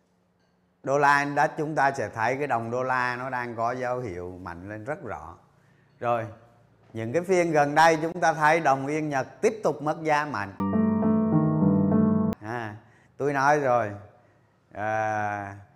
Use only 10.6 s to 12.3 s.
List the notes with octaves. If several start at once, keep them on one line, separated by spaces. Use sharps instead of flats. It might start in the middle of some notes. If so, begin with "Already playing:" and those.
Already playing: G2 A#5 D6
A3
A3
D#3
G2
A3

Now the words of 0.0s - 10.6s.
đô la index chúng ta sẽ thấy cái đồng đô la nó đang có dấu hiệu mạnh lên rất rõ. Rồi những cái phiên gần đây chúng ta thấy đồng yên nhật tiếp tục mất giá mạnh.